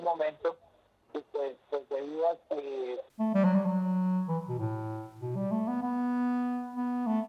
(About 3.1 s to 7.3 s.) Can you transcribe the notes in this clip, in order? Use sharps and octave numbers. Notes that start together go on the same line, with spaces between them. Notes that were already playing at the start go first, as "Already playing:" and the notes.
A3
G3
F#3
G3
F#3
E3
B2
A2
B2
G3
A3
B3
B3
B3
A3